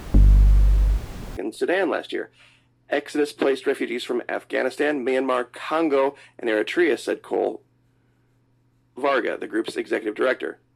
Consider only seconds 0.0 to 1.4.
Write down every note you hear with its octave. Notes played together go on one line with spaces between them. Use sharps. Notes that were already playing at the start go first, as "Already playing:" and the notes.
G1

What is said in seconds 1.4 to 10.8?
and Sudan last year. Exodus placed refugees from Afghanistan, Myanmar, Congo, and Eritrea, said Cole Varga, the group's executive director.